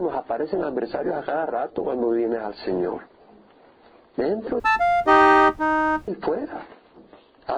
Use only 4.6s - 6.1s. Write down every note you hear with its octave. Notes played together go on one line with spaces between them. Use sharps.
A5 E6
F5
D#4 G4 D#5
D#4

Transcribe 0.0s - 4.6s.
nos aparecen adversarios a cada rato cuando vienes al Señor. Dentro